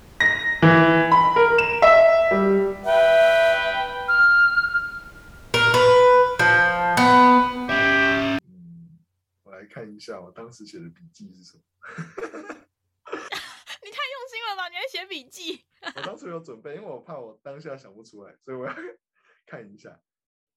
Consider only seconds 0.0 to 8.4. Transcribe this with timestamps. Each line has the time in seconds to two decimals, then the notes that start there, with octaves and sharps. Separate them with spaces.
0.20 A#6
0.62 E3
1.12 B5
1.36 A#4
1.58 E7
1.82 E5
2.31 G3
2.85 B4 E5 G5
4.08 F6
5.54 A#4
5.74 B4
6.39 F3
6.97 B3
7.69 C#4 G4 E5